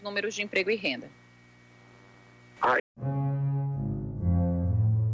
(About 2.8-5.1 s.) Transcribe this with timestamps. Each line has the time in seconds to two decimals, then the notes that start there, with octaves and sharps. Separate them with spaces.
2.99 C#3
3.73 G#1
4.16 F2
4.64 A2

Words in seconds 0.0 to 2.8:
números de emprego e renda. Há